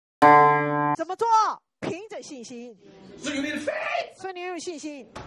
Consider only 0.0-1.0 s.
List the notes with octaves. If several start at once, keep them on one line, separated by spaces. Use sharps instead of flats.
D3